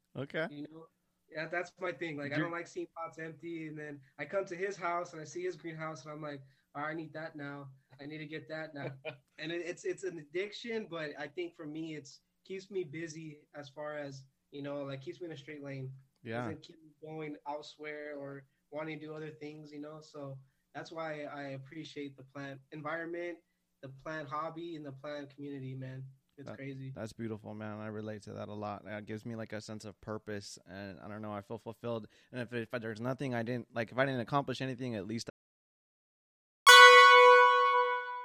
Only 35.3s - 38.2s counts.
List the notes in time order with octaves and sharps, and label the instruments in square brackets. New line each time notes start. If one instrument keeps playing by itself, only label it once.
[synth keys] B4 C#6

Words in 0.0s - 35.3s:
okay. You know, yeah, that's my thing. Like, I don't like seeing pots empty, and then I come to his house and I see his greenhouse, and I'm like, oh, I need that now. I need to get that now. and it, it's it's an addiction, but I think for me, it's keeps me busy as far as you know, like keeps me in a straight lane. Yeah. Doesn't keep me going elsewhere or wanting to do other things. You know, so that's why I appreciate the plant environment, the plant hobby, and the plant community. Man, it's That- crazy. That's beautiful, man. I relate to that a lot. It gives me like a sense of purpose, and I don't know. I feel fulfilled. And if, if there's nothing I didn't like, if I didn't accomplish anything, at least